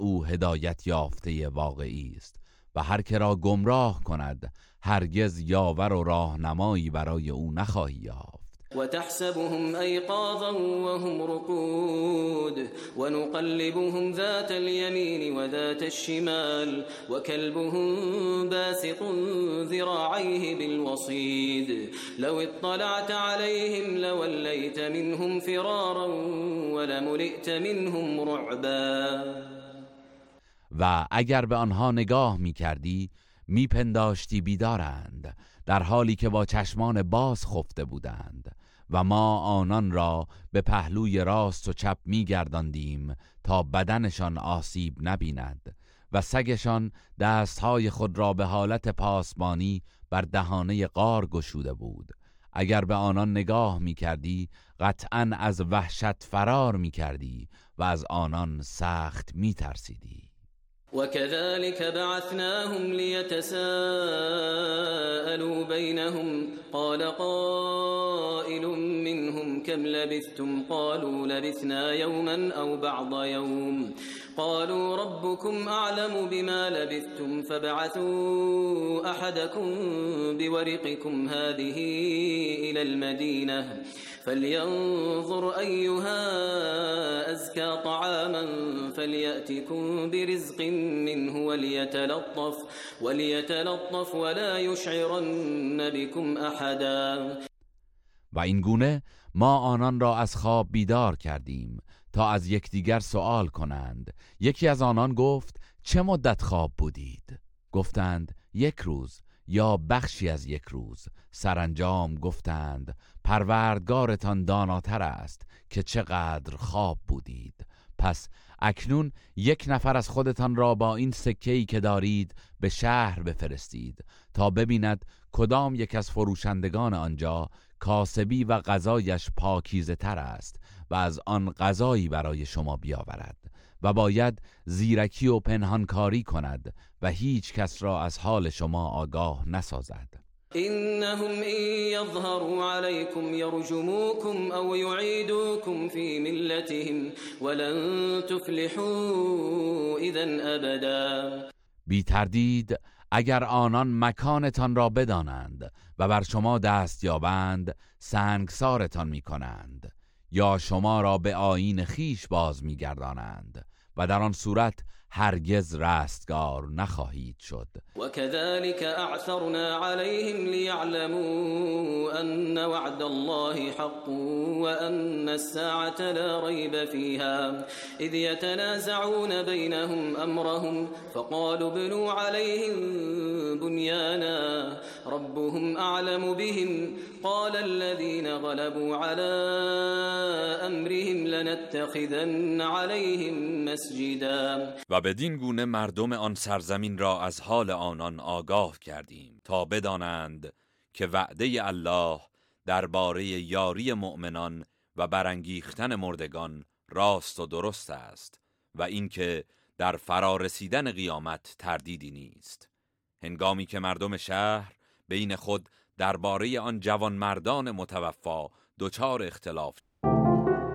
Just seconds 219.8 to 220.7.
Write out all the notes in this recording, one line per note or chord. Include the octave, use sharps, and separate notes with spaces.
D2 C3 E3 G4
F4
F#4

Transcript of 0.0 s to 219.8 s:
او هدایت یافته واقعی است. و هر که را گمراه کند هرگز یاور و راهنمایی برای او نخواهی یافت. وتحسبهم أيقاظا وهم رقود ونقلبهم ذات اليمين وذات الشمال وكلبهم باسط ذراعيه بالوصيد. لو اطلعت عليهم لوليت منهم فرارا ولملئت منهم رعبا. و اگر به آنها نگاه می کردی میپنداشتی بیدارند در حالی که با چشمان باز خفته بودند و ما آنان را به پهلوی راست و چپ میگرداندیم تا بدنشان آسیب نبیند و سگشان دستهای خود را به حالت پاسبانی بر دهانه قار گشوده بود. اگر به آنان نگاه می کردی قطعا از وحشت فرار می کردی و از آنان سخت می ترسیدی وكذلك بعثناهم ليتساءلوا بينهم. قال قائل منهم كم لبثتم؟ قالوا لبثنا يوما أو بعض يوم. قالوا ربكم أعلم بما لبثتم فبعثوا أحدكم بورقكم هذه إلى المدينة فلينظر أيها أزكى طعاما فليأتكم برزق منه وليتلطف وليتلطف ولا يشعرن بكم أحدا و این گونه ما آنان را از خواب بیدار کردیم تا از یکدیگر سوال کنند. یکی از آنان گفت چه مدت خواب بودید؟ گفتند یک روز یا بخشی از یک روز. سرانجام گفتند پروردگارتان داناتر است که چقدر خواب بودید. پس اکنون یک نفر از خودتان را با این سکه‌ای که دارید به شهر بفرستید تا ببیند کدام یک از فروشندگان آنجا کاسبی و غذایش پاکیزه تر است و از آن غذایی برای شما بیاورد و باید زیرکی و پنهانکاری کند و هیچ کس را از حال شما آگاه نسازد. إنهم إن يظهروا عليكم يرجموكم أو يعيدوكم في ملتهم ولن تفلحوا إذا أبدا بی تردید اگر آنان مکانتان را بدانند و بر شما دست یابند سنگسارتان می کنند یا شما را به آین خیش باز می گردانند و در آن صورت هرگز رستگار نخواهید شد. وكذلك اعثرنا عليهم ليعلموا ان وعد الله حق وان الساعه لا ريب فيها اذ يتنازعون بينهم امرهم فقالوا بنوا عليهم بنيانا ربهم اعلم بهم. قال الذين غلبوا على امرهم لنتخذن عليهم مسجدا. و بدین گونه مردم آن سرزمین را از حال آنان آگاه کردیم تا بدانند که وعده الله درباره یاری مؤمنان و برانگیختن مردگان راست و درست است و اینکه در فرارسیدن قیامت تردیدی نیست. هنگامی که مردم شهر بین خود درباره آن جوان مردان متوفا دچار اختلاف